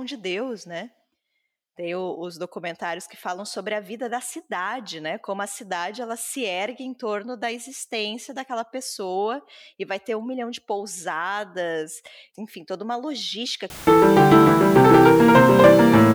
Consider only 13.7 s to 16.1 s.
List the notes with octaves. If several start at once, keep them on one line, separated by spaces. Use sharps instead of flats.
E3 A4
G3
D3 G4
A3 E4
E3 E4
G3
C3 G4
A4
E3 G4
E3 A#4
A#3
A#4
C3 C5
G3
C5
E3 D5
A#3
A2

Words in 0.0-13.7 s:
de Deus, né? Tem o, os documentários que falam sobre a vida da cidade, né? Como a cidade ela se ergue em torno da existência daquela pessoa e vai ter um milhão de pousadas, enfim, toda uma logística